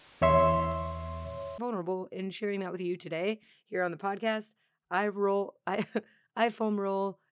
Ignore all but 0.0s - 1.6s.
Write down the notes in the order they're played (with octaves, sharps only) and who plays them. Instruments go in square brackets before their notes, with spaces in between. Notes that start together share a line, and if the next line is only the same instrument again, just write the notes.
[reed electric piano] E2 C#5 E5 C6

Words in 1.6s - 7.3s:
vulnerable in sharing that with you today here on the podcast. I roll, I, I foam roll